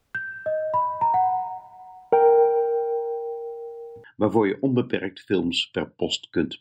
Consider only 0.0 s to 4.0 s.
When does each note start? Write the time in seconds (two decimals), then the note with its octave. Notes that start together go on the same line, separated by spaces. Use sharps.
0.15 G6
0.46 D#5
0.74 B5
1.01 A#5
1.14 F#5
2.13 A#4 G5